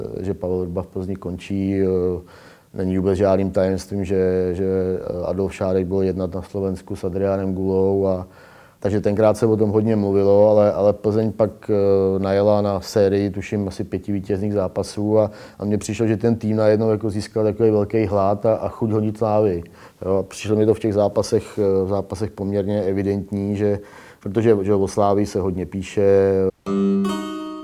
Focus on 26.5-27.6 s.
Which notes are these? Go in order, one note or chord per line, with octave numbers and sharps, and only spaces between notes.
G2
D#4 F#4